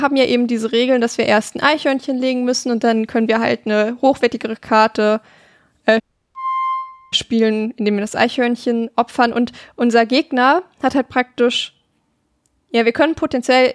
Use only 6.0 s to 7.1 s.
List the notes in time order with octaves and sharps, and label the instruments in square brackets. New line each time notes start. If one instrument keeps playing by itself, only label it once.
[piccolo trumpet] C6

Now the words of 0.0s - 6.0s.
haben ja eben diese Regeln, dass wir erst ein Eichhörnchen legen müssen und dann können wir halt eine hochwertigere Karte äh,